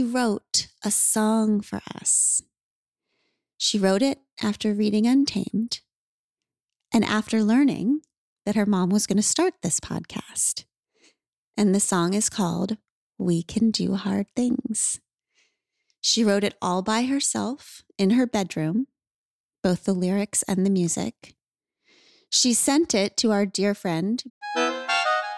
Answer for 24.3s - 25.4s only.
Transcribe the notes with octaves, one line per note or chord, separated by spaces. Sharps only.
G#5
B3 E4 B4 A5 E6 G6
C5
F5 G5 A5 C#6 F6
D#5 F#5
G#5